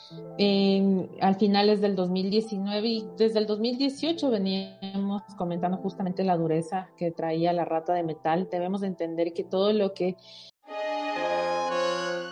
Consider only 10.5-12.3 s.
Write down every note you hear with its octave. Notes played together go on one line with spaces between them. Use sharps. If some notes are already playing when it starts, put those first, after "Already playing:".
D4 G#4 D#5
F2 C4 G#5
F3 C#5 F#6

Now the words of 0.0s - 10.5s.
En, al finales del 2019 y desde el 2018 veníamos comentando justamente la dureza que traía la rata de metal. Debemos entender que todo lo que